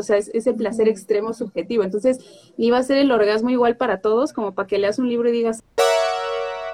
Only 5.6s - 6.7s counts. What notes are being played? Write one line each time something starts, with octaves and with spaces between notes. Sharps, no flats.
A#4 C#5 E5 F#5 D6